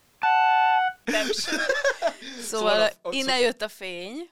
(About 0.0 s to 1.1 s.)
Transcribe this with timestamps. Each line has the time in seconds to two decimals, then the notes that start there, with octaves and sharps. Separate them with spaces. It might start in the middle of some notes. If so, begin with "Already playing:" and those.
0.23 F#5 A5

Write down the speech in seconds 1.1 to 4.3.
Nem sem. Szóval Szóval a- innen jött a fény.